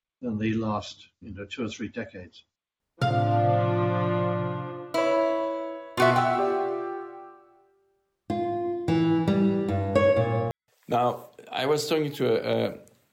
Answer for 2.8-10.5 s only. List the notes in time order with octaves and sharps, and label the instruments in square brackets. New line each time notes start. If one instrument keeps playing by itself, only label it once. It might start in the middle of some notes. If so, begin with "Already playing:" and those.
[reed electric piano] A2 C3 [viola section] F3 D4 [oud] F5
[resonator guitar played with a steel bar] E4 [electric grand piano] B4 C#5
[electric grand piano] B2 [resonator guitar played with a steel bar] F4 F#4 E5
[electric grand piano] F#5 E6 [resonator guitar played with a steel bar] G5
[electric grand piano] F4 G4 D5
[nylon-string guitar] F4
E3
G3
G2
C#5
A#2